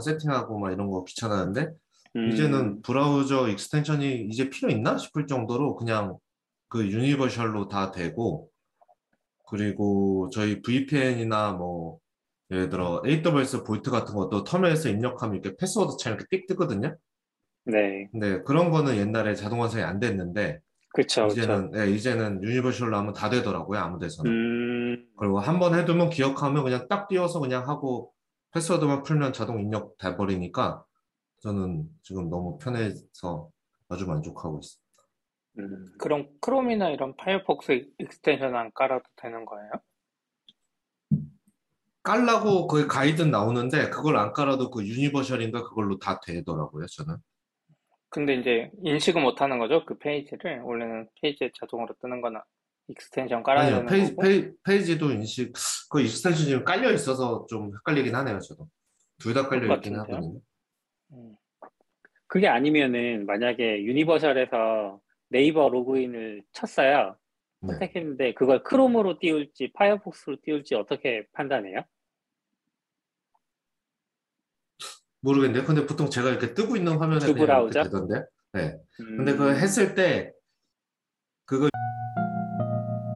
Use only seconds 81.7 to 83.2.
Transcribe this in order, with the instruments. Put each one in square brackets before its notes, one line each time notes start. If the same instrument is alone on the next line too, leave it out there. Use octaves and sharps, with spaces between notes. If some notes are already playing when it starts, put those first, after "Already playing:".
[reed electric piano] A#2 F#5
F3 G#3 F5
A#2 D#5